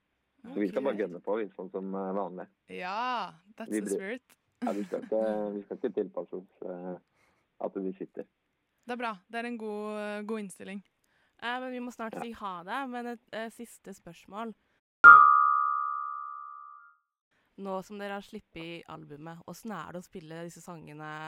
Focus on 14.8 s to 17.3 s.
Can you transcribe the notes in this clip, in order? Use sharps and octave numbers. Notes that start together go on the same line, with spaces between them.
D6 D#6 F6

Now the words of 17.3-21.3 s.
Nå som dere har sluppet albumet, åssen er det å spille disse sangene